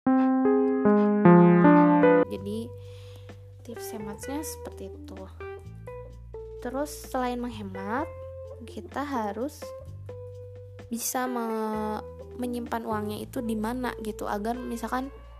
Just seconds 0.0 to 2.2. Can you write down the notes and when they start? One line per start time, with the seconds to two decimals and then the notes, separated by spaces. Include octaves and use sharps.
0.06 C4
0.45 G#4
0.85 G#3
1.25 F3
1.64 D4
2.03 B4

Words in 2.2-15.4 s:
Jadi tips hematnya seperti itu. Terus selain menghemat kita harus bisa me menyimpan uangnya itu di mana gitu agar misalkan